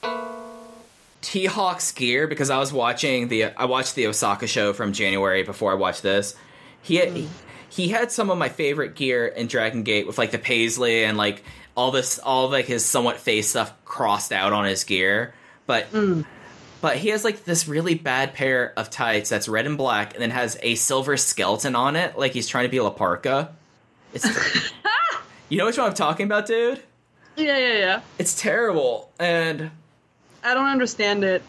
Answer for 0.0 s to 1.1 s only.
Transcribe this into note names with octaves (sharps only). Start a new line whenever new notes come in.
A3 A#3 B4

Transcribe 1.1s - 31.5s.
T Hawk's gear because I was watching the I watched the Osaka show from January before I watched this. He had, mm. he had some of my favorite gear in Dragon Gate with like the paisley and like all this all of like his somewhat face stuff crossed out on his gear, but mm. but he has like this really bad pair of tights that's red and black and then has a silver skeleton on it like he's trying to be La Parka. It's You know which one I'm talking about, dude? Yeah, yeah, yeah. It's terrible. And I don't understand it,